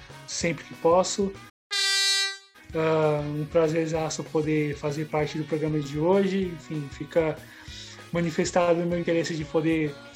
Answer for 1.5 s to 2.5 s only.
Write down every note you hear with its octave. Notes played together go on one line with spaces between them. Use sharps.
G4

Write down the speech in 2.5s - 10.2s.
Ah, um prazerzaço poder fazer parte do programa de hoje. Enfim, fica manifestado o meu interesse de poder